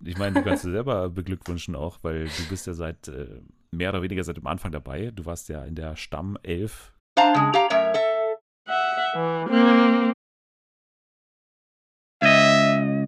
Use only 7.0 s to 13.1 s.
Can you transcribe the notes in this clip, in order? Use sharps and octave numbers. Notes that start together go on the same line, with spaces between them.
D4 C5 F5 A5 A#5
C#3 G#3
G4 F5 A#5
F#2 A3 A#4 C#5 E5
A4 E5
E5 F#5
E3
A#3 C4
C#2 D#5 E5